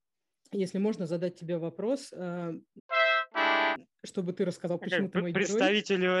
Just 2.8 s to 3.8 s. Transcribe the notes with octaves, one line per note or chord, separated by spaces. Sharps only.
C5 E5
G#3 A3 D4 E4 G4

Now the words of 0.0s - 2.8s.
если можно задать тебе вопрос, э,